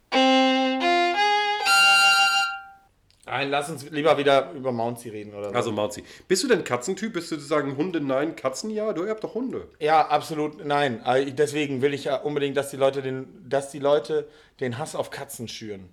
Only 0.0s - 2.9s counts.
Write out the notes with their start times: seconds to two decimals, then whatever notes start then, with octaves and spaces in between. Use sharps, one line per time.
0.12 C4
0.81 F4
1.16 G#4
1.62 G5 F6